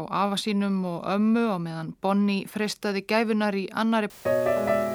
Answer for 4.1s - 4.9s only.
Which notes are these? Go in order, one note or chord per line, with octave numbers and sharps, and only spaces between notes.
B2 C#5 D#5
D5 E5
G#3
D5 E5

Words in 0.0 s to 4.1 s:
afasínum og ömmu og meðan Bonnie freystaði gæfunar í annari